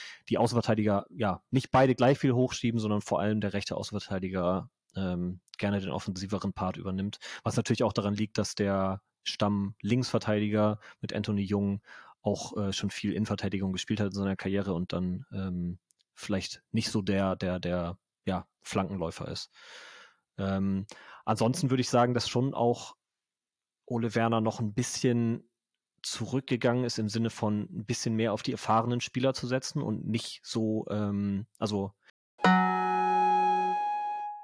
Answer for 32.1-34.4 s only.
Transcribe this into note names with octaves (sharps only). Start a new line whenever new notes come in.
F#3 G#5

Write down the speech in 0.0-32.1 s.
die Außenverteidiger ja nicht beide gleich viel hochschieben, sondern vor allem der rechte Außenverteidiger ähm, gerne den offensiveren Part übernimmt. Was natürlich auch daran liegt, dass der Stamm Linksverteidiger mit Anthony Jung auch äh, schon viel Innenverteidigung gespielt hat in seiner Karriere und dann ähm, vielleicht nicht so der, der, der ja, Flankenläufer ist. Ähm, ansonsten würde ich sagen, dass schon auch Ole Werner noch ein bisschen zurückgegangen ist im Sinne von ein bisschen mehr auf die erfahrenen Spieler zu setzen und nicht so, ähm, also